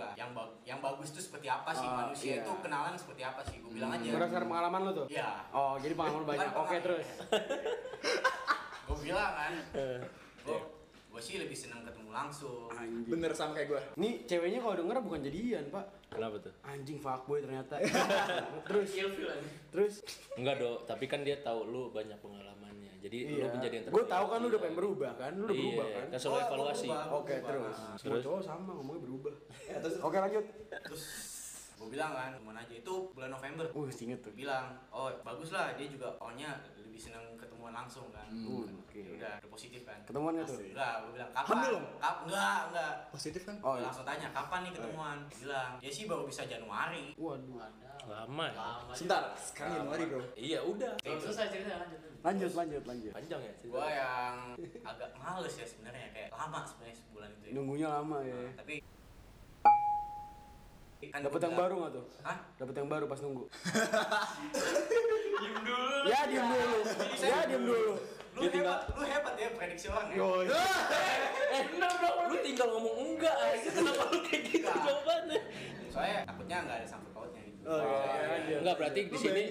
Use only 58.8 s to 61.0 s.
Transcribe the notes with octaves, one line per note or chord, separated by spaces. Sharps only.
G#5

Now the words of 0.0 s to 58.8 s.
lah. Yang ba- yang bagus tuh seperti apa sih Ah, manusia iya. itu kenalan seperti apa sih? Gua bilang aja. Berdasarkan pengalaman lo tuh? Iya. Oh jadi pengalaman banyak. Oke pengalaman. terus. Gua bilang kan. Gua gua sih lebih senang ketemu langsung. Anjing. Bener sama kayak gue. Nih ceweknya kalau denger bukan jadian pak. Kenapa tuh? Anjing fuckboy ternyata. terus terus. Enggak dong, tapi kan dia tahu lu banyak pengalamannya. Jadi lu menjadi yang Gue terbaik. tahu kan lu udah pengen berubah kan, lu udah Iya, berubah kan. kan selalu Oh, evaluasi. Oke terus. Nah, Semua terus? cowok sama ngomongnya berubah. Ya, terus Oke lanjut. Terus gua bilang kan, teman aja itu bulan November. Wah inget tuh. bilang oh bagus lah dia juga orangnya lebih seneng ketemuan langsung kan Hmm, oke. Ya udah udah positif kan Ketemuan tuh? enggak gue bilang kapan Hamil dong? Kap enggak enggak positif kan? Oh iya. langsung tanya kapan nih ketemuan bilang ya sih baru bisa Januari Waduh. Lama ya? Sebentar, sekarang Januari bro. Iya, udah. Selesai cerita lanjut. Lanjut lanjut lanjut. Panjang ya? gue yang agak males ya sebenarnya kayak lama sebenarnya sebulan itu ya. Nunggunya lama ya. tapi